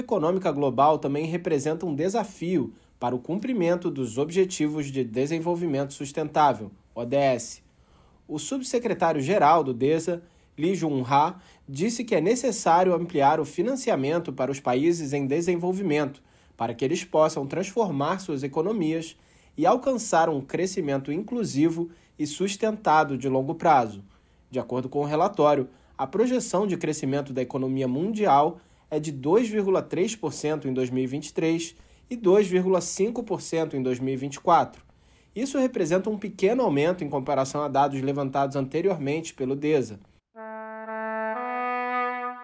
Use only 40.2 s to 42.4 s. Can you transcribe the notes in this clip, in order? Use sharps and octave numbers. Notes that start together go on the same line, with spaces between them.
A3
A3
B3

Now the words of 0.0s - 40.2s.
econômica global também representa um desafio para o cumprimento dos Objetivos de Desenvolvimento Sustentável, ODS. O subsecretário-geral do DESA, Lee Jun-ha, disse que é necessário ampliar o financiamento para os países em desenvolvimento, para que eles possam transformar suas economias e alcançar um crescimento inclusivo e sustentado de longo prazo. De acordo com o relatório, a projeção de crescimento da economia mundial é de 2,3% em 2023 e 2,5% em 2024. Isso representa um pequeno aumento em comparação a dados levantados anteriormente pelo DESA.